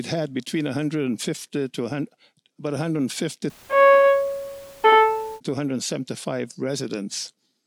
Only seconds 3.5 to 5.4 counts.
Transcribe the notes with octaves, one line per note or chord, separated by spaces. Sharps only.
C#5
A4